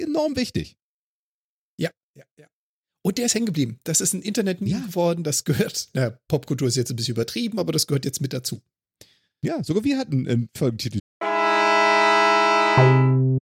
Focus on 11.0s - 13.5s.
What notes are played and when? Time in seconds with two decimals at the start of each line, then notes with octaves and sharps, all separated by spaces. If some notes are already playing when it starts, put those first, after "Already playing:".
11.22 G#3 D#4 E4
12.77 C3